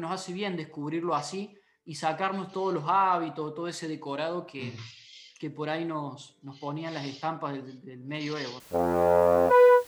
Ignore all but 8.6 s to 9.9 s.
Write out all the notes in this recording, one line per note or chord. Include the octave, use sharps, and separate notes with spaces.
F2
B4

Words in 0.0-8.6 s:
nos hace bien descubrirlo así y sacarnos todos los hábitos, todo ese decorado que, que por ahí nos, nos ponían las estampas del, medio medioevo,